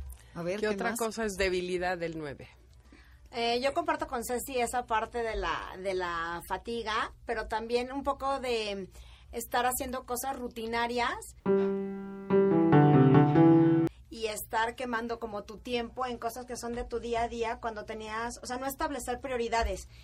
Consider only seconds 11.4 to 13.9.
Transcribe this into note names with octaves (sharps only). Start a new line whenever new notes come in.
G3
G3
E3
D3
C3
D3
E3